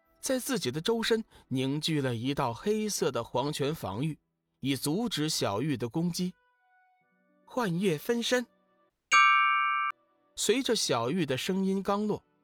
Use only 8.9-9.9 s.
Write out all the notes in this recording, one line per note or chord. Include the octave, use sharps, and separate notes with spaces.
D6 E6 G6 C#7 D7 F7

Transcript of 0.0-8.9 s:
在自己的周身凝聚了一道黑色的黄泉防御，以阻止小玉的攻击。幻月分身，